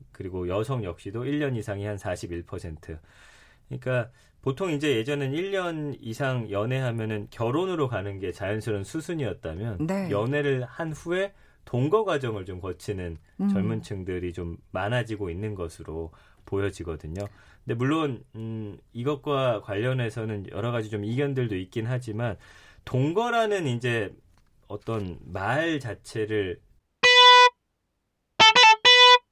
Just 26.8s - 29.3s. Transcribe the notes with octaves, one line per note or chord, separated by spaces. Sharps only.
B4
A4
B4
A4
B4